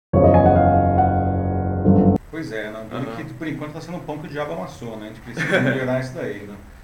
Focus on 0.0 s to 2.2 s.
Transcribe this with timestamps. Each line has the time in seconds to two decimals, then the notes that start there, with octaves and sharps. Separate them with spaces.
0.13 F#1 E2 C#3 F3 C#5
0.24 D#5
0.34 G#5
0.46 F#5
0.56 F5
0.98 F#5
1.84 G1 F#2 D3 F3